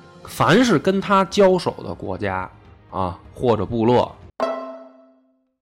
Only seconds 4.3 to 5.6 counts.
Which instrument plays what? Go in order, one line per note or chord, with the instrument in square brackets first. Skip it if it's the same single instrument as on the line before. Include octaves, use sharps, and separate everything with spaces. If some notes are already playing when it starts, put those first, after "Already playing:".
[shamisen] C4 E5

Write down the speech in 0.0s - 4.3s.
凡是跟他交手的国家啊，或者部落。